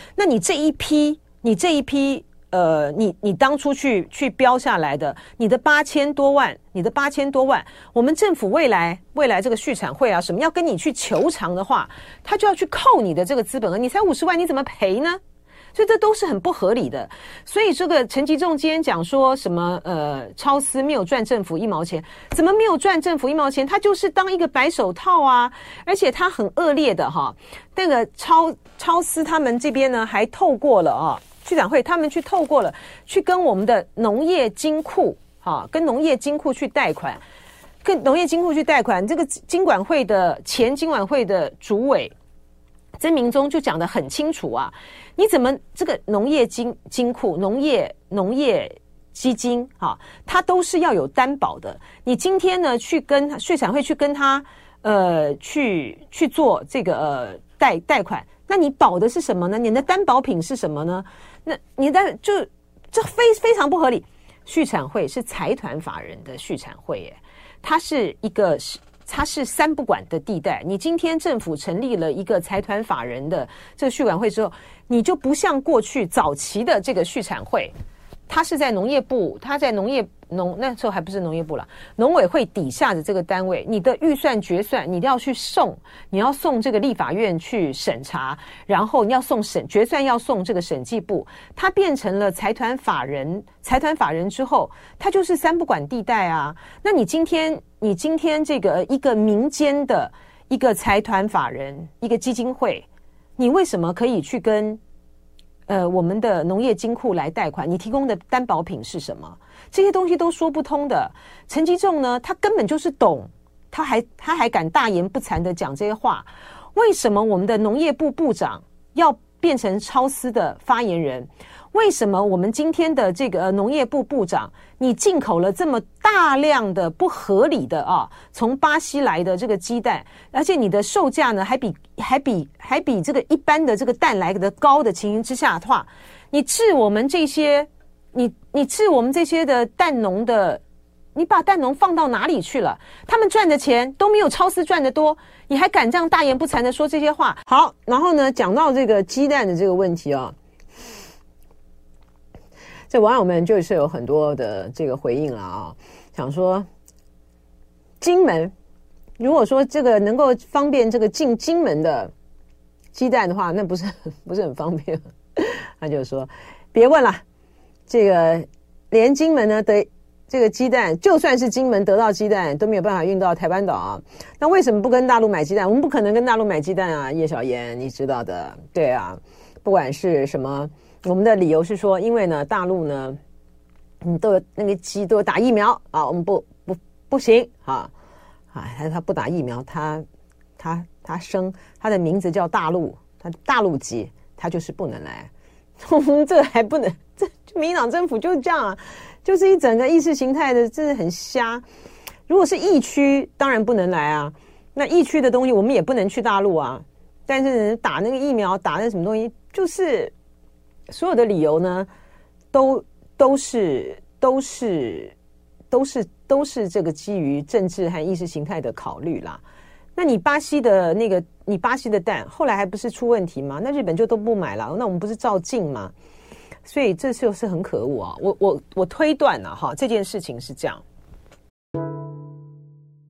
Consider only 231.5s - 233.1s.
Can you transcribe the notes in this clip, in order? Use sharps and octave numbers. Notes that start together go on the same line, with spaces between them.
D3 E4 G#4 B4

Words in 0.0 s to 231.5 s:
那你这一批，你这一批，呃，你你当初去去标下来的，你的八千多万，你的八千多万，我们政府未来未来这个续产会啊，什么要跟你去求偿的话，他就要去扣你的这个资本额，你才五十万，你怎么赔呢？所以这都是很不合理的。所以这个陈吉仲今天讲说什么呃，超私没有赚政府一毛钱，怎么没有赚政府一毛钱？他就是当一个白手套啊！而且他很恶劣的哈，那个超超私他们这边呢，还透过了啊，畜产会他们去透过了，去跟我们的农业金库哈，跟农业金库去贷款，跟农业金库去贷款。这个金管会的前金管会的主委。曾明宗就讲得很清楚啊，你怎么这个农业金金库、农业农业基金哈，它都是要有担保的。你今天呢去跟税产会去跟他呃去去做这个呃贷贷款，那你保的是什么呢？你的担保品是什么呢？那你的就这非非常不合理。续产会是财团法人的续产会，耶，它是一个是它是三不管的地带。你今天政府成立了一个财团法人的这个续管会之后，你就不像过去早期的这个续产会。它是在农业部，它在农业农那时候还不是农业部了，农委会底下的这个单位，你的预算决算，你都要去送，你要送这个立法院去审查，然后你要送审决算，要送这个审计部，它变成了财团法人，财团法人之后，它就是三不管地带啊。那你今天，你今天这个一个民间的一个财团法人，一个基金会，你为什么可以去跟？呃，我们的农业金库来贷款，你提供的担保品是什么？这些东西都说不通的。陈吉仲呢，他根本就是懂，他还他还敢大言不惭的讲这些话。为什么我们的农业部部长要变成超丝的发言人？为什么我们今天的这个农业部部长，你进口了这么大量的不合理的啊，从巴西来的这个鸡蛋，而且你的售价呢还比还比还比这个一般的这个蛋来的高的情形之下的话，你置我们这些，你你置我们这些的蛋农的，你把蛋农放到哪里去了？他们赚的钱都没有超市赚的多，你还敢这样大言不惭的说这些话？好，然后呢，讲到这个鸡蛋的这个问题啊。这网友们就是有很多的这个回应了啊，想说金门，如果说这个能够方便这个进金门的鸡蛋的话，那不是不是很方便？他就说别问了，这个连金门呢的这个鸡蛋，就算是金门得到鸡蛋都没有办法运到台湾岛啊，那为什么不跟大陆买鸡蛋？我们不可能跟大陆买鸡蛋啊，叶小妍，你知道的，对啊，不管是什么。我们的理由是说，因为呢，大陆呢，你，都有那个鸡都有打疫苗啊，我们不不不行啊，啊，他他不打疫苗，他他他生他的名字叫大陆，他大陆鸡，他就是不能来。我们这还不能，这民进党政府就是这样啊，就是一整个意识形态的，真的很瞎。如果是疫区，当然不能来啊。那疫区的东西，我们也不能去大陆啊。但是打那个疫苗，打那什么东西，就是。所有的理由呢，都都是都是都是都是这个基于政治和意识形态的考虑啦。那你巴西的那个，你巴西的蛋后来还不是出问题吗？那日本就都不买了，那我们不是照进吗？所以这就是很可恶啊！我我我推断了哈，这件事情是这样。